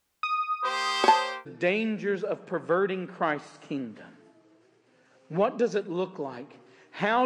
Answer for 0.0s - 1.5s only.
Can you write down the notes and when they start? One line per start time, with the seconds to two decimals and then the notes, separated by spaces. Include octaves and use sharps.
0.23 D#6
0.64 A#3 G4 C5
1.04 C#5 A5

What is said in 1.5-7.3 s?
dangers of perverting Christ's kingdom. What does it look like? How